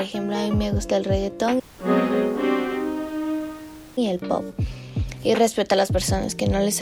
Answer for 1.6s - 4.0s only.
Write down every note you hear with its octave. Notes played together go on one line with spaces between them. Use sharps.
F#3 G#3 B3 C4 G#4 D#5
C4 D4 F#4 G4
D#4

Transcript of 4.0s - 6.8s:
y el pop. Y respeto a las personas que no les